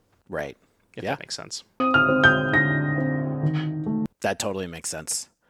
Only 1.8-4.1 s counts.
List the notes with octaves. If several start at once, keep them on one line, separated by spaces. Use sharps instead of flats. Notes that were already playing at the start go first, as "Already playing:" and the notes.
Already playing: C4 D#6
F6
C4
G6
D3 A#6
C4
D#3
A3